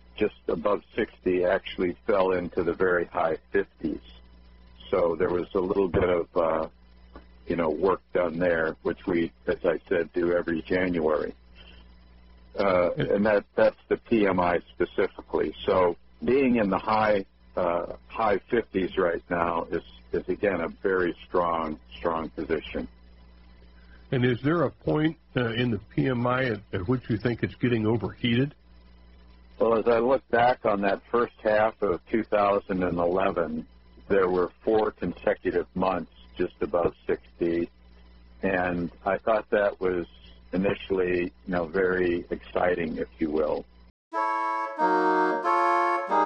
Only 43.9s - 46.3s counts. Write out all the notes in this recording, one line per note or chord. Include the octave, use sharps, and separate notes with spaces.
E4 A4 C#5
F#3 A#3 D#4
F4 A4 C#5
G3 A#3 D#4 G#4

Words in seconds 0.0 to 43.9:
just above 60 actually fell into the very high 50s. So there was a little bit of uh, you know work done there, which we, as I said, do every January. Uh, and that that's the PMI specifically. So being in the high uh, high 50s right now is is again a very strong strong position. And is there a point uh, in the PMI at, at, which you think it's getting overheated? Well, as I look back on that first half of 2011, there were four consecutive months just above 60, and I thought that was initially, you know, very exciting, if you will.